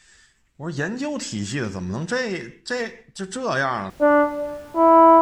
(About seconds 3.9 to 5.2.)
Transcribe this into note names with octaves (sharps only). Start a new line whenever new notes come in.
D4
E4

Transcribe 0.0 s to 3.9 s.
我说研究体系的怎么能这这就这样啊？